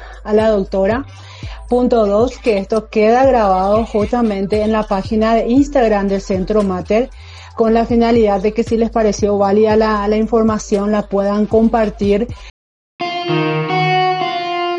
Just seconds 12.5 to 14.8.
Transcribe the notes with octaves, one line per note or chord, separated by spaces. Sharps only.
F4
D#3
F#4
F4